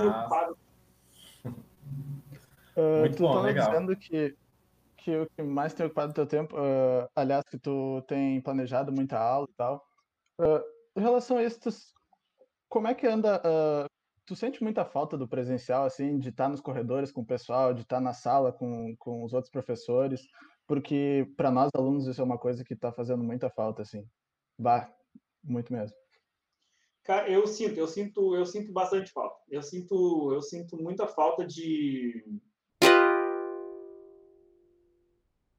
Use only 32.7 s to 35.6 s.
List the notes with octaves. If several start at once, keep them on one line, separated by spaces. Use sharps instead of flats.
F4 G4 B4 D#5